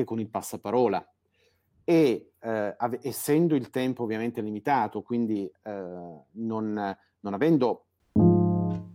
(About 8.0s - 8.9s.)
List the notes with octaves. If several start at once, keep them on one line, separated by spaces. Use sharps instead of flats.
G#2 F3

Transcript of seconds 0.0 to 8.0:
con il passaparola e eh, ave- essendo il tempo ovviamente limitato, quindi eh, non, non, avendo